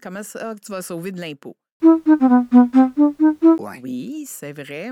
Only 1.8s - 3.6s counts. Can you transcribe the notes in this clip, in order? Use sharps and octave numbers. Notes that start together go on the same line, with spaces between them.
E4
D#4
C4
B3
B3
C4
D4
D#4
E4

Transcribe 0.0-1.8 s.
comment ça, tu vas sauver de l'impôt?